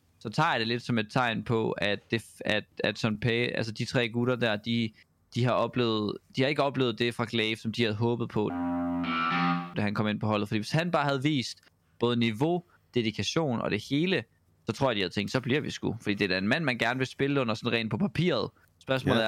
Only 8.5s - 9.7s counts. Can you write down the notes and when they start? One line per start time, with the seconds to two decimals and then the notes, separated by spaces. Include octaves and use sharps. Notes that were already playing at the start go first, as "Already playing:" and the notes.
Already playing: F2
9.04 E2
9.32 F2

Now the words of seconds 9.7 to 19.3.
da han kom ind på holdet. Fordi hvis han bare havde vist både niveau, dedikation og det hele, så tror jeg, de havde tænkt, så bliver vi sgu. Fordi det er da en mand, man gerne vil spille under sådan rent på papiret. Spørgsmålet Ja.